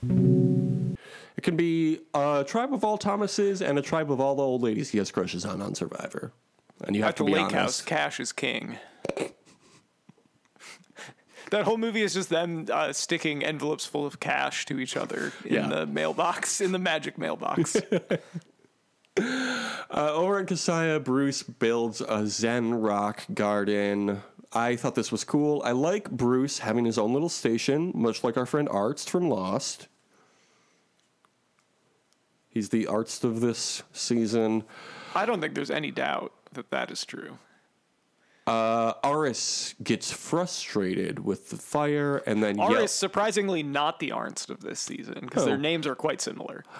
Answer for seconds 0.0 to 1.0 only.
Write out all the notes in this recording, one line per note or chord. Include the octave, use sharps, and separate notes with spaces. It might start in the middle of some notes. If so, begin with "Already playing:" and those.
B2
F#3
C3
D3